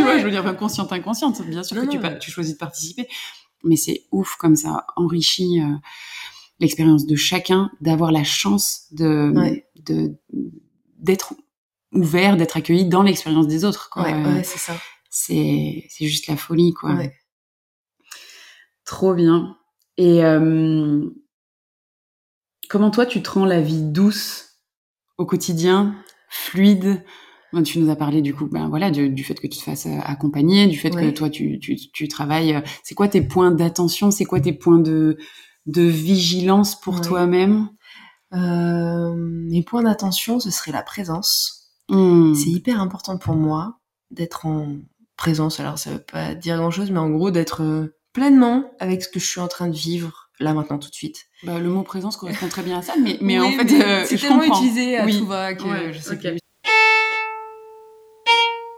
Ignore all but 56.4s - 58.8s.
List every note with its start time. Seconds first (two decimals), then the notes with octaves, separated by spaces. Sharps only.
56.65 A4
58.27 A#4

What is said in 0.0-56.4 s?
vois, je veux dire inconsciente, inconsciente. Bien sûr Non, que tu, non, mais- tu choisis de participer, mais c'est ouf comme ça enrichit euh, l'expérience de chacun, d'avoir la chance de de d'être ouvert, d'être accueilli dans l'expérience des autres. Quoi. Ouais, Euh, ouais, c'est ça. c'est c'est juste la folie quoi. Ouais. Trop bien. Et euh, comment toi tu te rends la vie douce au quotidien, fluide? Tu nous as parlé du coup, ben voilà, du, du fait que tu te fasses euh, accompagner, du fait que toi tu, tu, tu travailles. euh, C'est quoi tes points d'attention? C'est quoi tes points de de vigilance pour Ouais. toi-même? Euh, mes points d'attention, ce serait la présence. Hmm. C'est hyper important pour moi d'être en présence. Alors, ça veut pas dire grand-chose, mais en gros, d'être pleinement avec ce que je suis en train de vivre là maintenant tout de suite. Bah, le mot présence correspond très bien à ça, mais, mais Oui, en fait, mais euh, c'est tellement comprends. utilisé à Oui. tout va que Ouais, je sais ok. plus